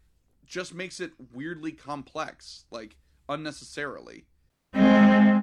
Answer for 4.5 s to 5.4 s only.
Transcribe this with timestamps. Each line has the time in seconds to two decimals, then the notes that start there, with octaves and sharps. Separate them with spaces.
4.75 G#3 C4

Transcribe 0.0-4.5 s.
just makes it weirdly complex like unnecessarily.